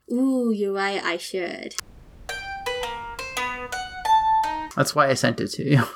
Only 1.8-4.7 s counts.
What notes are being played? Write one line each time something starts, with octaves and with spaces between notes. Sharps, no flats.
G5
B4
A#3
C5
B3
F#5
A5
D#4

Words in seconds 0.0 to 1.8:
Ooh, you're right, I should.